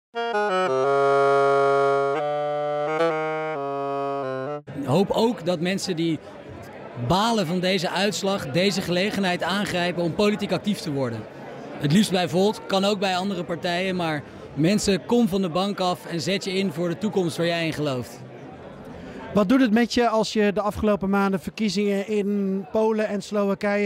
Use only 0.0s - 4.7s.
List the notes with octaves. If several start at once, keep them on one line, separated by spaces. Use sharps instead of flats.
A#3
G#3
F#3
C3
C#3
D#3
D3
D#3
E3
D#3
C#3
C3
D3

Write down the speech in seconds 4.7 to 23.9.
hoop ook dat mensen die balen van deze uitslag deze gelegenheid aangrijpen om politiek actief te worden. Het liefst bij Volt, kan ook bij andere partijen, maar mensen, kom van de bank af en zet je in voor de toekomst waar jij in gelooft. Wat doet het met je als je de afgelopen maanden verkiezingen in Polen en Slowakije